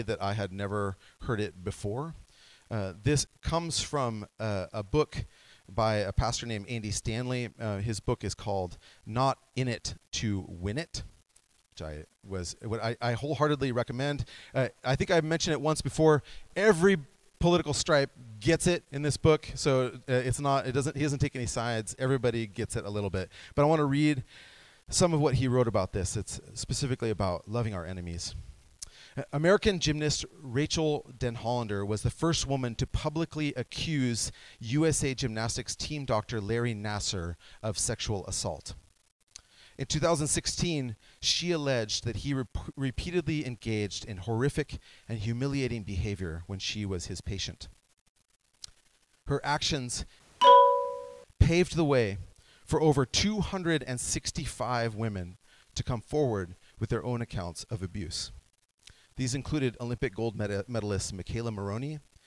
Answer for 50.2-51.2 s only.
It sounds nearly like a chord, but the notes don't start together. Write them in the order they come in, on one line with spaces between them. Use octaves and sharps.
B5 C#5 B4